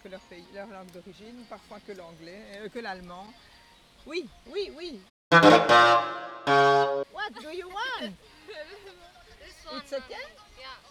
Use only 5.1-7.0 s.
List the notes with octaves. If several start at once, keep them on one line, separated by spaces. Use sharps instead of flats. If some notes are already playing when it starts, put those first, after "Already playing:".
E3
G2
A2
A#2
C#3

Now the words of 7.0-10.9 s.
What do you want? It's okay?